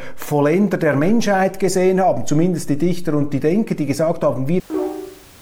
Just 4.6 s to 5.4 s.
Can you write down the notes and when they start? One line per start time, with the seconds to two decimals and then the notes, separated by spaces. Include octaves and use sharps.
4.70 D#4
4.74 F#4
4.78 D4
4.82 G4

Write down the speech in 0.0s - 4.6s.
Vollender der Menschheit gesehen haben, zumindest die Dichter und die Denker, die gesagt haben, wir